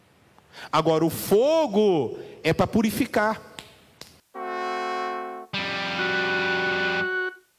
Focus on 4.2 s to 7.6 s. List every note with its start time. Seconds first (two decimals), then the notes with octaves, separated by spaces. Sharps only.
4.35 A3 C4 F#4
5.54 F2 G3
5.99 F#4